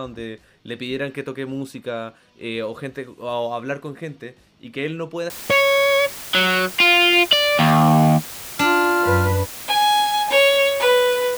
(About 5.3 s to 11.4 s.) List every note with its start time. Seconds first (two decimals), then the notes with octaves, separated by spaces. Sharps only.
5.50 C#5
6.35 F#3
6.80 F4
7.32 D5
7.59 D#2
8.59 D4 F4 F6
9.04 F#2 B4
9.67 G#5
10.29 C#5
10.79 B4